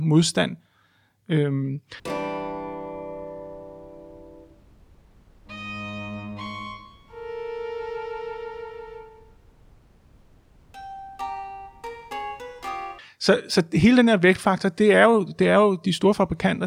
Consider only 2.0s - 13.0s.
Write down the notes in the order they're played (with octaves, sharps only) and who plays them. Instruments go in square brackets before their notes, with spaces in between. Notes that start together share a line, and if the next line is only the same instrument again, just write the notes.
[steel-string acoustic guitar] E3 G3 D4
[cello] G#2 [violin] D#5
[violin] C6 C#6
[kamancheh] A4 A#4
[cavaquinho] G5
G4 A#5
A#4 A#5
G#4 C#5
B4
F4 G4 C#5 D#6